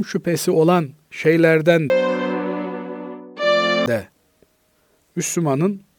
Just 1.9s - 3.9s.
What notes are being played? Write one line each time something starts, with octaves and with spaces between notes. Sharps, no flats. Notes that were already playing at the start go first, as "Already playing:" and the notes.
Already playing: F#3 B3 D4 C5
F3 A3 C4 D5